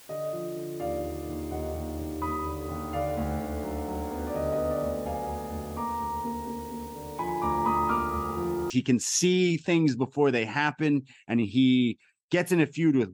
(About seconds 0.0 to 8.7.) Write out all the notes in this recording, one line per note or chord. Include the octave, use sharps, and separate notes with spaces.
D3 D#5
F3
D3
D#2 D5 F5
D3
D#2
D#2 D#5 F#5
D#2
D#2
D#2 B5 D#6
D3
D#2
D3 D5 F5
D2
D3
F#3
F#3
B3
D5
D3 D#5
D#5
B3
D5
D2
F#3 F5 G#5
D2
D2
A#3 A#5 D6
D2
A#3
A#3
A#3
D3
F3 G#5 B5
D2 A#5 D6
D2 B5 D#6
A#3 D6 F6
D2
F3